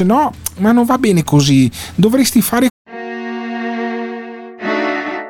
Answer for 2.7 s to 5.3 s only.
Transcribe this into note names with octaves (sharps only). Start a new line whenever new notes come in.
A#3 F#4
A3 D4 D#4 F#4 E5 F5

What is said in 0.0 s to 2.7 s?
no, ma non va bene così, dovresti fare